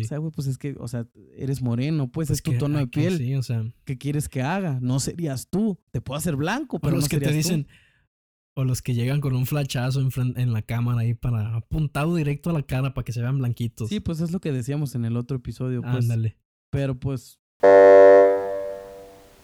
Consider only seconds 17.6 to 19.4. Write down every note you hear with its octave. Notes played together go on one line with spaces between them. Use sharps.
G2